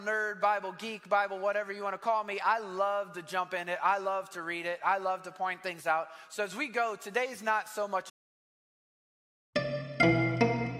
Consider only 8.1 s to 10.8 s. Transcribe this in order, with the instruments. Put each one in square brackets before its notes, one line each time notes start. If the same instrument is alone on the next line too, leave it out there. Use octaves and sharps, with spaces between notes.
[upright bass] C#3 [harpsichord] D5
[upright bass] B1 [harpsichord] E3 F5
[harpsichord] A#3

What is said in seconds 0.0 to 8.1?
nerd, Bible geek, Bible whatever you want to call me. I love to jump in it. I love to read it. I love to point things out. So as we go, today's not so much